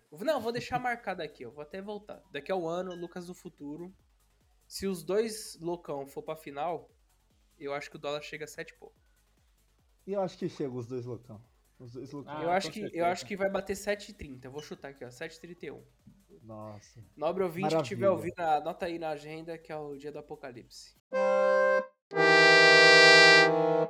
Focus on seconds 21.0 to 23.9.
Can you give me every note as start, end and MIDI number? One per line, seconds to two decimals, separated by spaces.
21.13 21.78 55
21.13 21.78 72
22.14 23.83 51
22.14 23.83 52
22.14 23.46 67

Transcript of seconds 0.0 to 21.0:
Não, vou deixar marcado aqui, eu vou até voltar. Daqui a um ano, Lucas do futuro. Se os dois loucão for pra final, eu acho que o dólar chega a 7 e pouco. E eu acho que chega os dois loucão. Ah, eu, acho que, eu certeza. acho que vai bater 7,30. Eu vou chutar aqui, ó. 7,31. Nossa. Nobre ouvinte que Maravilha. estiver ouvindo, anota aí na agenda que é o dia do apocalipse.